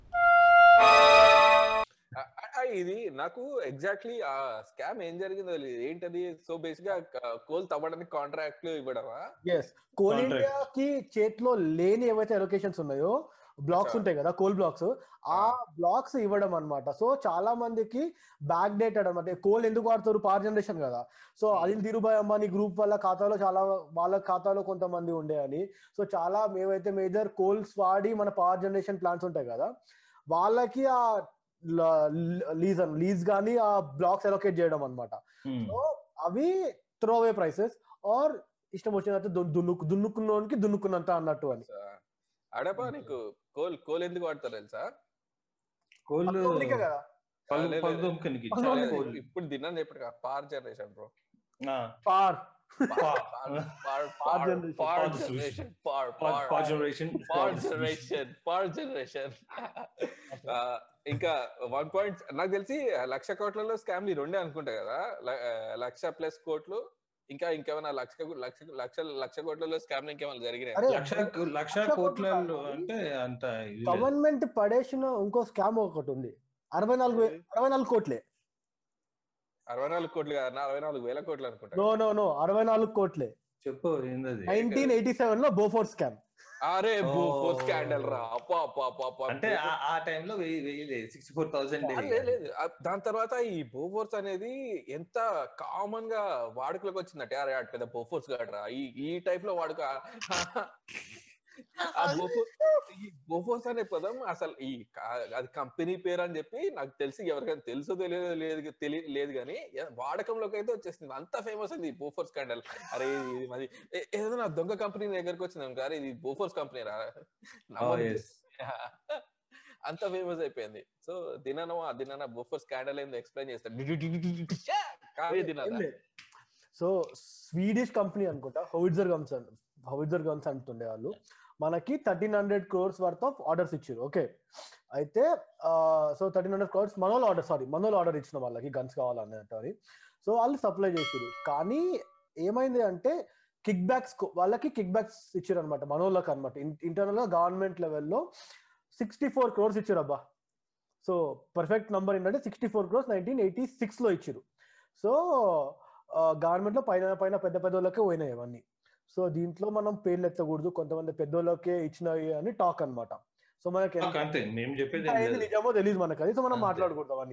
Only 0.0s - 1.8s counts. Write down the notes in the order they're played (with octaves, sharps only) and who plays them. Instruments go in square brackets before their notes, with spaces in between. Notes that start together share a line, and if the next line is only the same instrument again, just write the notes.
[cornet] F5
[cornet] A3 [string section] D5 E5 D#6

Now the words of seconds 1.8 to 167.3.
ఇది నాకు ఎగ్జాక్ట్లీ ఆ స్కామ్ ఏం జరిగిందో తెలియదు ఏంటది? సో బేసిక్గా కోల్ తవ్వడానికి కాంట్రాక్ట్లు ఇవ్వడమా? Yes coal. ఇండియాకి చేతిలో లేని ఏవైతే అలొకేషన్స్ ఉన్నాయో బ్లాక్స్. ఉంటాయి కదా కోల్ బ్లాక్స్ ఆ. బ్లాక్స్ ఇవ్వడం అన్నమాట. సో చాలా మందికి బ్యాక్ డేటెడ్ అనమాట కోల్ ఎందుకు వాడతారు? పవర్ జనరేషన్ కదా. సో అనిల్ ధీరుభాయ్ అంబానీ గ్రూప్ వాళ్ళ ఖాతాలో చాలా వాళ్ళ ఖాతాలో కొంతమంది ఉండే అని. సో చాలా మేమైతే మేజర్ కోల్స్ వాడి మన పవర్ జనరేషన్ ప్లాంట్స్ ఉంటాయి కదా. వాళ్ళకి ఆ లీజ్ లీజ్ గానీ ఆ బ్లాక్స్ అలొకేట్ చేయడం అన్నమాట. Hmm. సో అవి త్రో అవే ప్రైసెస్ ఆర్ ఇష్టం వచ్చినట్టు దున్నుకు దున్నుకున్నోనికి దున్నుకున్నంత అన్నట్టు అని. అడపా నీకు కోల్ కోల్ ఎందుకు వాడతారు తెలుసా. కోళ్ళు ఇప్పుడు తిన్నాను చెప్పడు పార్ జనరేషన్ బ్రో. ఆ, పార్. జనరేషన్ ఇంకా వన్ పాయింట్ నాకు తెలిసి లక్ష కోట్లలో స్కామ్ ఈ రెండే అనుకుంటా కదా. లక్ష ప్లస్ కోట్లు ఇంకా ఇంకేమైనా లక్ష లక్ష లక్ష లక్ష కోట్లలో స్కామ్ ఇంకేమైనా జరిగినాయి? లక్ష లక్ష కోట్లలో కోట్లు అంటే అంత. గవర్నమెంట్ పడేసిన ఇంకో స్కామ్ ఒకటి ఉంది. అరవై నాలుగు అరవై నాలుగు కోట్లే. అరవై నాలుగు కోట్లు కాదు అరవై నాలుగు వేల కోట్లు అనుకుంటా. నో నో నో అరవై నాలుగు కోట్లే. చెప్పు నైన్టీన్ ఎయిటీ సెవెన్లో బోఫోర్ స్కామ్. అరే ఓ. స్కాండల్ రా. అప్పా అప్పా అప్పా అప్పా అంటే ఆ- ఆ టైంలో వెయ్యి వెయ్యి సిక్స్టీ ఫోర్ థౌసండ్ లేదు, దాని తర్వాత ఈ బోఫోర్స్ అనేది ఎంత కామన్గా వాడుకలోకి వచ్చిందంటే అరే పెద్ద బోఫోర్స్ గాడరా ఈ ఈ టైప్లో వాడుక. ఆ ఈ అనే పదం అసలు ఈ అది కంపెనీ పేరు అని చెప్పి నాకు తెలిసి ఎవరికైనా తెలుసో తెలియదో లేదు తెలియ లేదు కానీ వాడకంలోకి అయితే వచ్చేసింది. అంత ఫేమస్ అది బోఫోర్స్ స్కాండల్. అరే ఇది మరి ఏదైనా దొంగ కంపెనీ దగ్గరకు వచ్చింది అరే ఇది బోఫోర్స్ కంపెనీ రా. అంత ఫేమస్ అయిపోయింది. సో దిననో ఆ దినన బొఫర్ స్కాండల్ ఏందో ఎక్స్ప్లెయిన్ చేస్తాడు దినాల సో స్వీడిష్ కంపెనీ అనుకుంటా హౌయిజర్ గన్స్ హౌయిజర్ గన్స్ అంటుండే వాళ్ళు. మనకి thirteen hundred crores worth of orders ఇచ్చారు. ఓకే అయితే సో థర్టీన్ హండ్రెడ్ క్రోర్స్ మనోల్ ఆర్డర్ సారీ మనోల్ ఆర్డర్ ఇచ్చిన వాళ్ళకి గన్స్ కావాలన్నట్టు సో వాళ్ళు సప్లై చేసారు కానీ ఏమైంది అంటే కిక్ బ్యాక్స్ వాళ్ళకి కిక్ బ్యాక్స్ ఇచ్చారు అనమాట మనోళ్ళకి అనమాట ఇంటర్నల్గా గవర్నమెంట్ లెవెల్లో సిక్స్టీ ఫోర్ క్రోర్స్ ఇచ్చారు అబ్బా. సో పర్ఫెక్ట్ నంబర్ ఏంటంటే sixty four crores nineteen eighty సిక్స్లో ఇచ్చారు. సో గవర్నమెంట్లో పైన పైన పెద్ద పెద్ద వాళ్ళకే పోయినాయి అవన్నీ. సో దీంట్లో మనం పేర్లు ఎత్తకూడదు. కొంతమంది పెద్దోళ్ళకే ఇచ్చినాయి అని టాక్ అన్నమాట. సో మనకి. నిజమో తెలియదు మనకు. అది సో మనం. మాట్లాడకూడదు అవన్నీ.